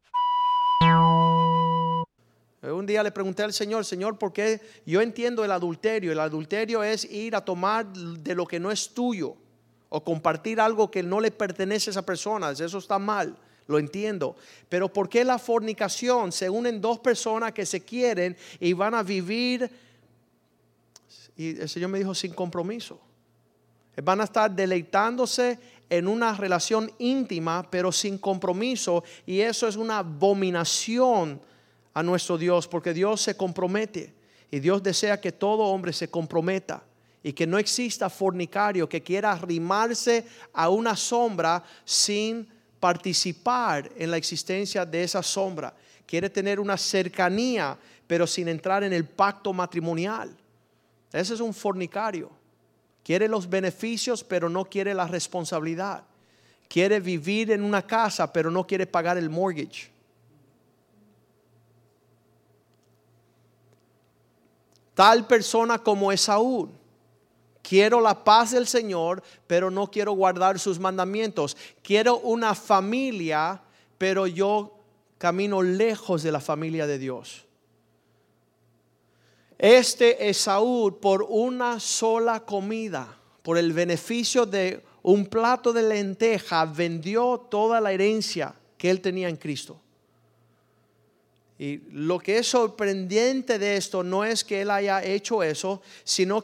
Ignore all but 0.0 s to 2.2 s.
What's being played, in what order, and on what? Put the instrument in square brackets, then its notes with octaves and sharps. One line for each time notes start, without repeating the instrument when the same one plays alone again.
[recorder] B5
[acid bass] E3